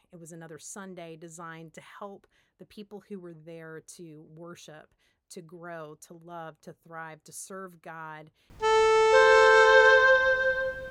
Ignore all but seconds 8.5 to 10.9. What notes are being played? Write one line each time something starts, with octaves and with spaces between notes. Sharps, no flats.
A4
C5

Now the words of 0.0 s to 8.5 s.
It was another Sunday designed to help the people who were there to worship, to grow, to love, to thrive, to serve God,